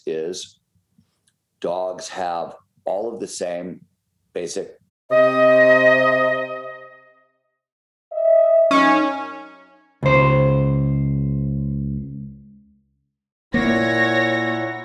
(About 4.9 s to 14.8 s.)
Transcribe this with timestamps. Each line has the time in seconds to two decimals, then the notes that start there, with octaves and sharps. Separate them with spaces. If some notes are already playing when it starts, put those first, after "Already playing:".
5.11 C3 D#5
8.12 D#5 E5
8.71 F#2 C#4 D#4 D#5
10.03 C#2 C5
13.54 A#2 A#3 E4 C#5 F#5 A#6